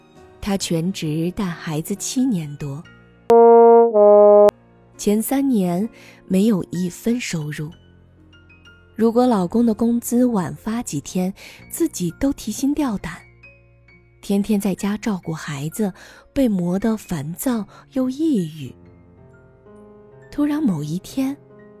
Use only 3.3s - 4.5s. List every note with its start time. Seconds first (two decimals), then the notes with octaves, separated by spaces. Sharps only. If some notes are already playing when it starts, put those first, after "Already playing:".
Already playing: A#3
3.94 G#3